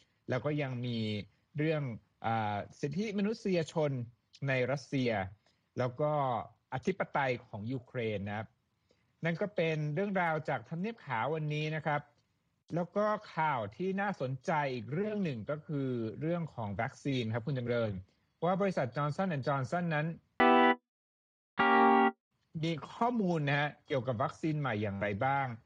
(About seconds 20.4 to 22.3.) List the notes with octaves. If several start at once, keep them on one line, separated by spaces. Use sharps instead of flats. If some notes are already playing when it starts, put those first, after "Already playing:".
Already playing: B3 E4 G4 B4
A#3 C#4 G4 A#4